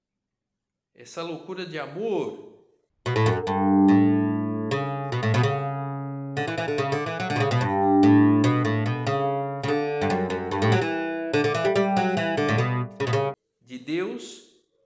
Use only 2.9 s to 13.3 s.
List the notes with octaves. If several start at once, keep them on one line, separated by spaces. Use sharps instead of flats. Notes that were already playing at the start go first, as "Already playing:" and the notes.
B2
A2
F#2
G2
A2
C#3
B2
A2
B2
C#3
D3
E3
E3
D3
C#3
D3
E3
F#3
D3
B2
C#3
B2
G2
A2
B2
A2
B2
C#3
C#3
D3
G2
F#2
F#2
G2
A2
F#3
E3
D3
D3
E3
G3
G3
F#3
E3
D3
A2
B2
C#3
B2
C#3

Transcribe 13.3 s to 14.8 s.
de Deus